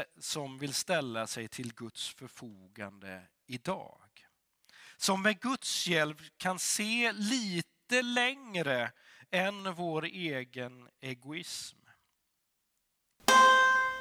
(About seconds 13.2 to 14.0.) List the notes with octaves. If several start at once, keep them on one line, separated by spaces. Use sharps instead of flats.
C5